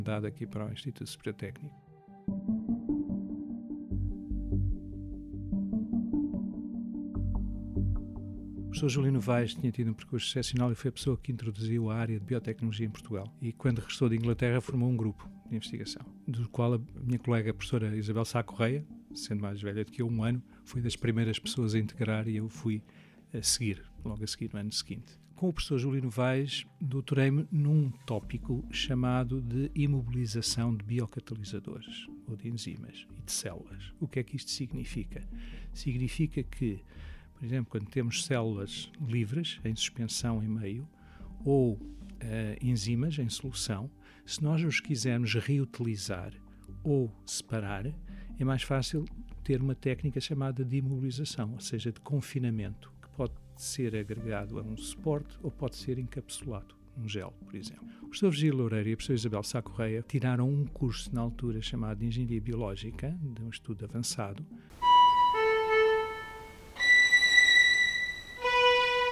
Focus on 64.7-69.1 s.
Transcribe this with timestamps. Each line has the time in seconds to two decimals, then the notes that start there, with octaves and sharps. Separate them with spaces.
64.83 B5
65.34 A4
65.69 A4
66.81 B6
68.42 B4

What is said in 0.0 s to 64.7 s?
dado aqui para o Instituto Superior Técnico. Professor Júlio Novaes tinha tido um percurso excepcional e foi a pessoa que introduziu a área de biotecnologia em Portugal. E quando regressou de Inglaterra, formou um grupo de investigação, do qual a minha colega a professora Isabel Sá Correia, sendo mais velha do que eu um ano, foi das primeiras pessoas a integrar e eu fui a seguir, logo a seguir, no ano seguinte. Com o professor Júlio Novaes, doutorei-me num tópico chamado de imobilização de biocatalisadores, ou de enzimas e de células. O que é que isto significa? Significa que por exemplo, quando temos células livres, em suspensão em meio, ou uh, enzimas em solução, se nós os quisermos reutilizar ou separar, é mais fácil ter uma técnica chamada de imobilização, ou seja, de confinamento, que pode ser agregado a um suporte ou pode ser encapsulado um gel, por exemplo. O professor Virgílio Loureiro e a professora Isabel Sá Correia tiraram um curso na altura chamado de Engenharia Biológica, de um estudo avançado,